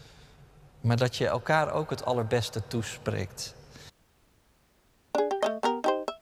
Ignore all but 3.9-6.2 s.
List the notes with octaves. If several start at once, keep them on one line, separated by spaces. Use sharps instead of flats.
D4 G#4
G4
A3 C#4 D#5
B3 G4 A#4
D#4 G4 C5
E5